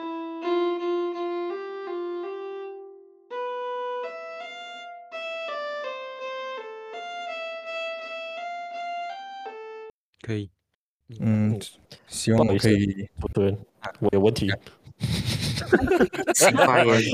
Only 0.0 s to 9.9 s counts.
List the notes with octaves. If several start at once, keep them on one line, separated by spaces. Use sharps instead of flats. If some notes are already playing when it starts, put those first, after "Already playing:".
Already playing: E4
F4
F4
F4
G4
F4
G4
B4
E5
F5
E5
D5
C5
C5
A4
F5
E5
E5
E5
F5
F5
G5
A4